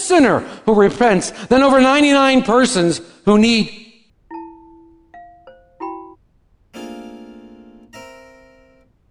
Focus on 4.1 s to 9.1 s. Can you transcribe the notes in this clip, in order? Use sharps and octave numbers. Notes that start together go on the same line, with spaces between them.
E4 A5
F5
C5
E4 F#4 G5 B5
A3 A#3 C4 D4 F4 G#4
C4 A#4 E5 A#5